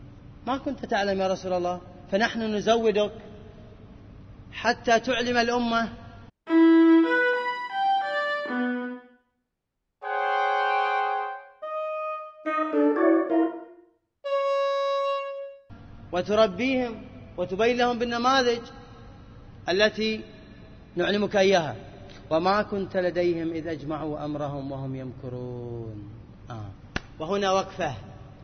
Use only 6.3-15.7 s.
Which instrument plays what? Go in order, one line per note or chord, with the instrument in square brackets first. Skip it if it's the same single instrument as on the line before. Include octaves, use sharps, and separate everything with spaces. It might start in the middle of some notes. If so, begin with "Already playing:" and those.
[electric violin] E4
B4
B5
G5
D5
B3
[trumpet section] G#4 C5 C#5 F#5 G5
[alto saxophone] D#5
[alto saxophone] D#4 [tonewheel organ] D#5
[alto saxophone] D4 [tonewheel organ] A4
[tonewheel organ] E4 C#5 D5 [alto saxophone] F#4
[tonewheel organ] E4 A#4 [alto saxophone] F4
[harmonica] C#5